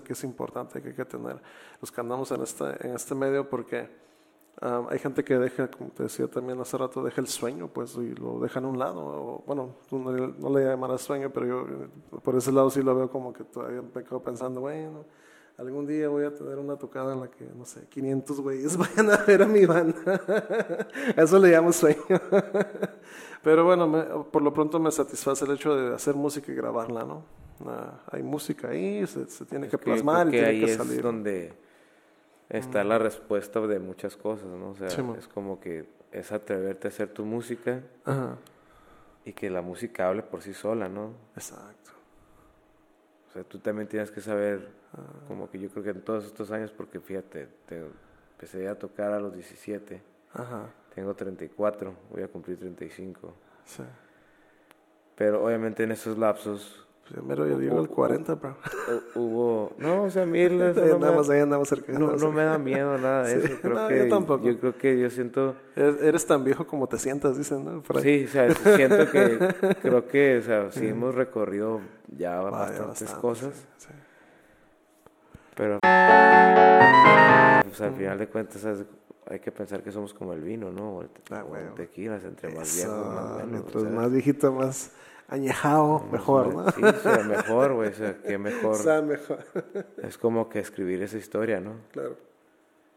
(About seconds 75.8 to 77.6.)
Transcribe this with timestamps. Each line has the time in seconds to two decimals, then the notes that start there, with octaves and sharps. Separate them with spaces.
75.83 F#3 A5
76.08 A3 C#4 F#4
76.32 F#3
76.56 A3 C#4 F#4
76.80 C3 A#5
76.92 B5
77.04 D#3 G#3 C4 D#4 C6
77.16 A#5
77.29 C3 A5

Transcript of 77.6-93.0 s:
pues al final de cuentas, hay que pensar que somos como el vino, ¿no? El, ah, tequilas, entre más viejo, más bueno. Mientras más viejito, más añejado, mejor, ¿no? Sí, sea mejor, güey, o sea, que mejor. Sea mejor. Es como que escribir esa historia, ¿no? Claro.